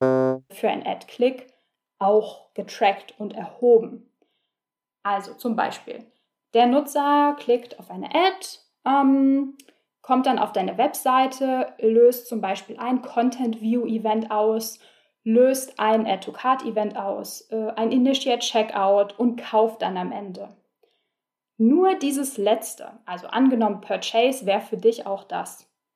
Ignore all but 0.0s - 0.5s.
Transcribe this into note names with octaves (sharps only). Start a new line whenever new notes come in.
C3